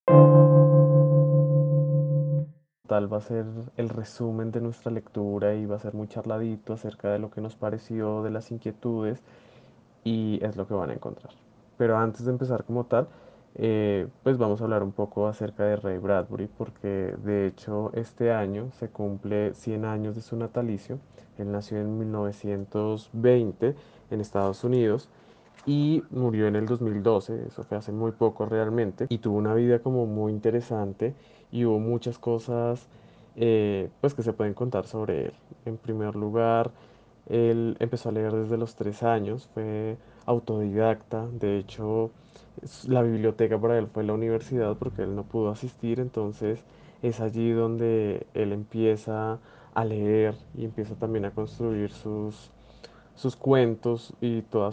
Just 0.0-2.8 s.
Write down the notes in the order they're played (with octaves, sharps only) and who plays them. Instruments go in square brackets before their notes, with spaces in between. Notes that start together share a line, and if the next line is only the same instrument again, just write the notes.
[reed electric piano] D3 E3 C5